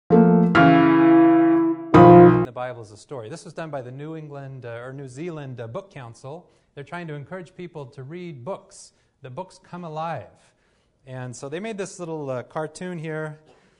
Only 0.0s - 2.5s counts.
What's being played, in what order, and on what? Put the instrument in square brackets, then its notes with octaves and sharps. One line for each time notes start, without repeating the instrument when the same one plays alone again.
[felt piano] F3 A3 A#3
[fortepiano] C#3 E3 [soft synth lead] E4 [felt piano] F6
[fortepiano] B1 [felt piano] D#3 B5 D#6 [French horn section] F3 F4